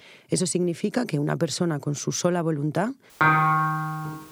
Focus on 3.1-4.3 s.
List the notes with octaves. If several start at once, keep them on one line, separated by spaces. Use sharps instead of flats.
D#3